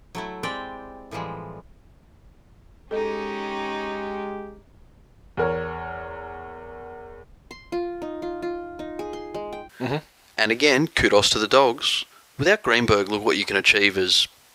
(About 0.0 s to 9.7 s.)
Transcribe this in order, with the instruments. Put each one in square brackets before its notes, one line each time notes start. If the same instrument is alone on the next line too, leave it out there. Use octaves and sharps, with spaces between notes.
[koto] F#3 A3 E4
G#3 C4 G4 D5 G5
A2 E3 F3 G3 G#3
[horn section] G#3 G4 [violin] C#4 D#4 [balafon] A4 D#5
[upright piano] E2 A#4 C#5
[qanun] C6
F4
D#4
F4
F4
D#4
G#4
C6
G#3
G5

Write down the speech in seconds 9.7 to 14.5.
Mm-hmm. And again, kudos to the dogs. Without Greenberg, look what you can achieve as,